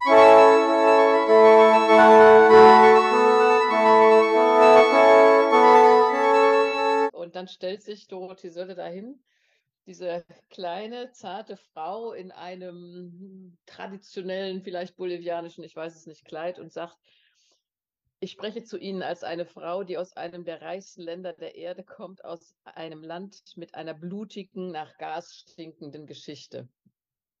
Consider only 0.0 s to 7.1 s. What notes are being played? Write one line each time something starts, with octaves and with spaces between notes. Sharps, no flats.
B5
C#4 E4 A4 C#6
C#6
E6
E6
C#4 E4 A4
E6
C#6
B5
A3 E4 A4 B5
C#6
C#6
E6
A3 E4 A4 C#6
F#5
A5
F#5
A3 F#4 A4 B5
C#6
E6
B3 A4
F#5
A5
B5
A3 E4 A4 C#6
B5
C#6
E6
C#6
B3 E4 A4
E6
C#6
C#4 E4 A4
B3 A4 C#6
B5
A5
B5
C#4 A5
A4 C#6
E6
C#6
E6
C#4 A4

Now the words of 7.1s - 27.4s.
Und dann stellt sich Dorothee Sölle dahin diese kleine, zarte Frau in einem traditionellen, vielleicht bolivianischen, ich weiß es nicht, Kleid und sagt, ich spreche zu Ihnen als eine Frau, die aus einem der reichsten Länder der Erde kommt, aus einem Land mit einer blutigen, nach Gas stinkenden Geschichte.